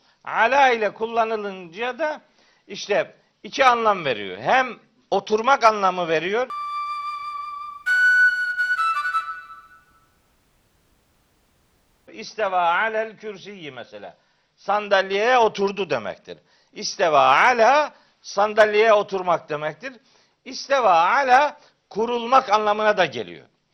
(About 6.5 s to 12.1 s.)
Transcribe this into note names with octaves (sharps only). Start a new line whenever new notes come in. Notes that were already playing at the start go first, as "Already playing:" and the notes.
Already playing: D6
F#6
F#6
E6
D6
F#6
E6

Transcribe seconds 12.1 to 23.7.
İsteva alel kürsiyi mesela. Sandalyeye oturdu demektir. İsteva ala sandalyeye oturmak demektir. İsteva ala kurulmak anlamına da geliyor.